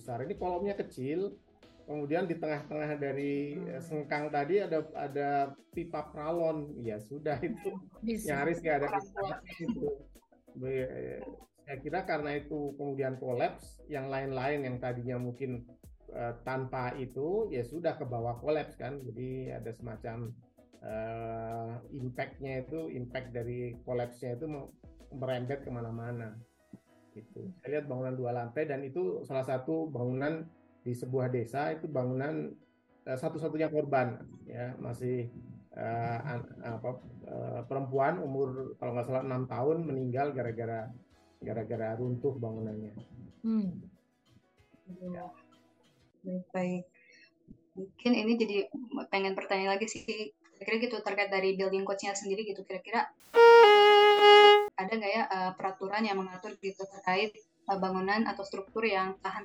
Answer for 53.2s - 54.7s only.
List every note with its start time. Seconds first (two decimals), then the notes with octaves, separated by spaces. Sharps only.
53.35 A#4
53.64 G#4
54.21 G#4